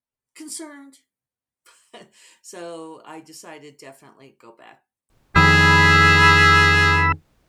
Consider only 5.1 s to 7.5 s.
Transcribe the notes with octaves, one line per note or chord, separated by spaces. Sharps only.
F2 D#3 G#4 B5 E6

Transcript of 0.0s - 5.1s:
concerned. so I decided definitely go back